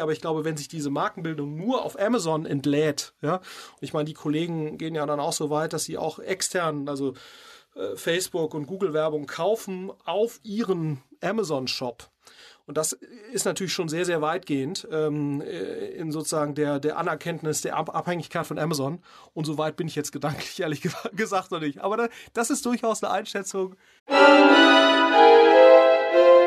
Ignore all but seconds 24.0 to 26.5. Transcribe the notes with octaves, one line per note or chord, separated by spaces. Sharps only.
C#4 D4 G4 B5 E6 F6
E4 B5 D#6 F#6 A6
E4 G#4 A#4 G5 G#5
C5 E5
F4 C5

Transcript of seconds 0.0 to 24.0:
Aber ich glaube, wenn sich diese Markenbildung nur auf Amazon entlädt, ja, und ich meine, die Kollegen gehen ja dann auch so weit, dass sie auch extern, also äh, Facebook und Google Werbung kaufen auf ihren Amazon Shop. Und das ist natürlich schon sehr, sehr weitgehend ähm, äh, in sozusagen der, der Anerkenntnis der Abhängigkeit von Amazon. Und so weit bin ich jetzt gedanklich ehrlich gesagt noch nicht. Aber das ist durchaus eine Einschätzung,